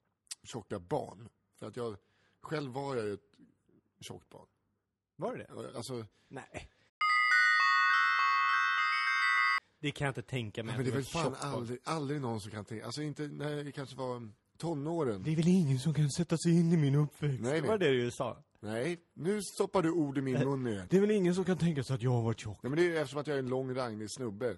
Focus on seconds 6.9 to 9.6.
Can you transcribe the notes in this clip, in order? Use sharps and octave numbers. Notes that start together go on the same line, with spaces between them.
D#6 C7
B6
C7
F#6 A#6
A#6
C#6
E6 G6
C#6
E6 G6
D#6 C7
C#7
G6 C7
B6
D#6 C7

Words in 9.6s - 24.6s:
Det kan jag inte tänka mig. men det är väl fan aldrig, aldrig någon som kan tänka, alltså inte när jag kanske var tonåren. Det är väl ingen som kan sätta sig in i min uppväxt? Nej, det var nej. det du sa. Nej, nu stoppar du ord i min mun igen. Det är väl ingen som kan tänka sig att jag har varit tjock? Ja, men det är ju eftersom att jag är en lång ranglig snubbe.